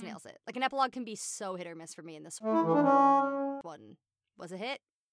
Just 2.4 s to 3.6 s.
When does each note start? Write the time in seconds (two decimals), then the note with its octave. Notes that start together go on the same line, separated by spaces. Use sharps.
2.43 A3
2.53 E4
2.63 E3
2.73 D4
2.83 C#4